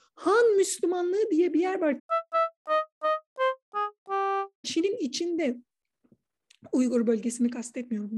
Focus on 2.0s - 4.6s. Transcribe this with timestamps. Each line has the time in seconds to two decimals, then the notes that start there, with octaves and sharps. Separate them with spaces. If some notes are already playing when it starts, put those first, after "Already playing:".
2.11 E5
2.33 E5
2.69 D#5
3.03 D#5
3.39 C5
3.74 G#4
4.10 G4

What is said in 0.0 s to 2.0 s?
Han Müslümanlığı diye bir yer var.